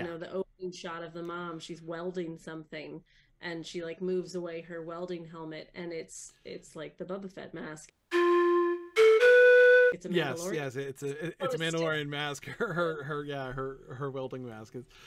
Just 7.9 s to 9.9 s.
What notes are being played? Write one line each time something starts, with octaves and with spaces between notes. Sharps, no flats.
F4
A4
B4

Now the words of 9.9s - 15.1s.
It's a Mandalorian. yes, yes, it's a it's a Mandalorian mask. Her, her her yeah her her welding mask is,